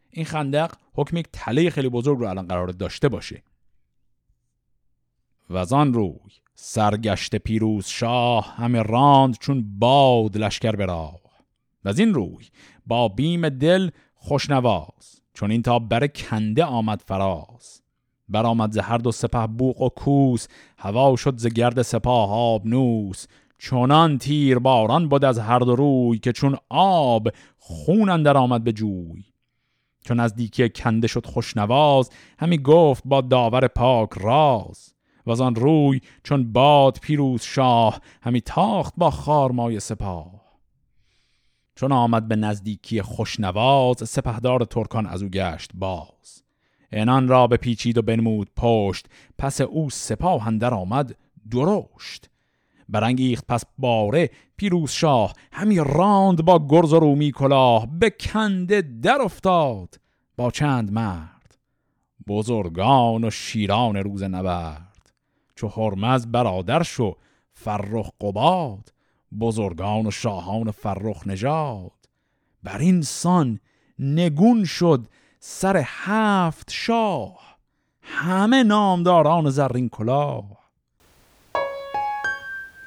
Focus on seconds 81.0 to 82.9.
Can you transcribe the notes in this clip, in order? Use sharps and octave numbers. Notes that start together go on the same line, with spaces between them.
C#5
G#5
G6